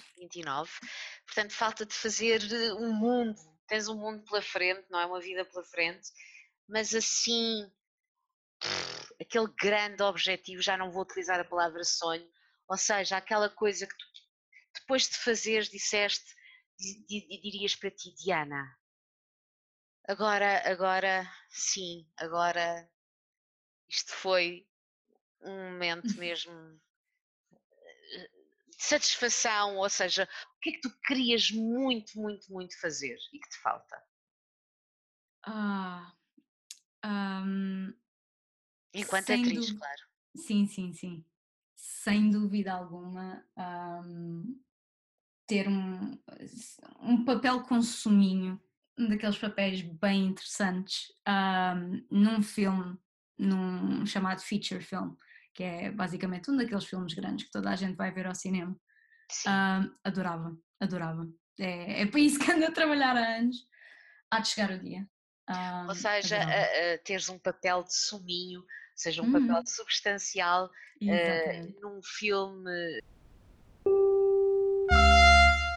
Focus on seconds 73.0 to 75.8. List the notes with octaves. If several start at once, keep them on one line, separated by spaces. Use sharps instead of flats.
G4
C#2 F5 E6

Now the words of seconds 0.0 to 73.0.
29. Portanto, falta-te fazer eh, um mundo. Tens um mundo pela frente, não é? Uma vida pela frente. Mas assim. aquele grande objetivo, já não vou utilizar a palavra sonho, ou seja, aquela coisa que tu, depois de fazeres, disseste, dirias para ti, Diana, Agora, agora, sim, agora isto foi um momento mesmo eh, de satisfação, ou seja, o que é que tu querias muito, muito, muito fazer e que te falta? Ah, um, Enquanto atriz, claro. Sim, sim, sim. Sem dúvida alguma, um, ter um, um papel com suminho um daqueles papéis bem interessantes um, num filme, num chamado feature film, que é basicamente um daqueles filmes grandes que toda a gente vai ver ao cinema. Um, adorava, adorava. É, é para isso que ando a trabalhar há anos. Há de chegar o dia. Um, Ou seja, a, a teres um papel de suminho, seja um papel uhum. substancial uh, num filme